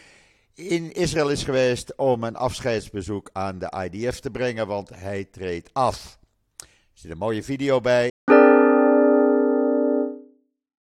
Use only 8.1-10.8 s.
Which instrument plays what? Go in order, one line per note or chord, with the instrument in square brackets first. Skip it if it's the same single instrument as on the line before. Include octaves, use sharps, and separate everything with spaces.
[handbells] C4 D4 G#4 A#4 D5